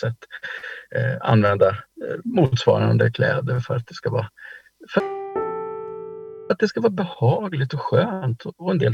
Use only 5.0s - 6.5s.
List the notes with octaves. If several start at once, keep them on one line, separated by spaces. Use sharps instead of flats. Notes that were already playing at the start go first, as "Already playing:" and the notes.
Already playing: G4
A4